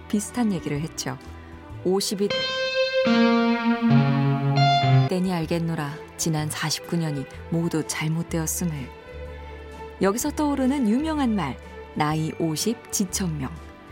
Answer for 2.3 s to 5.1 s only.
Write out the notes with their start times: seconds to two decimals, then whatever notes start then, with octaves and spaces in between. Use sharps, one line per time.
2.31 C5
3.06 A#3
3.90 C#3
4.57 F5
4.83 C3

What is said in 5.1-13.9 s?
되니 알겠노라. 지난 49년이 모두 잘못되었음을. 여기서 떠오르는 유명한 말, 나이 50 지천명.